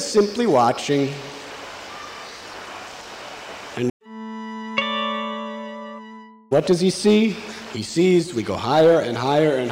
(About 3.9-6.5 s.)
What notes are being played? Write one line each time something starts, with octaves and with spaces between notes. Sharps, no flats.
A3 B5
C#5 D5